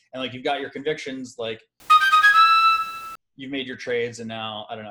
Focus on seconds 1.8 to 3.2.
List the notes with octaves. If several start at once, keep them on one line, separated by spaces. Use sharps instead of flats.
D#6
G6
D#6
G#6
E6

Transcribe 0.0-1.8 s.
And like you've got your convictions, like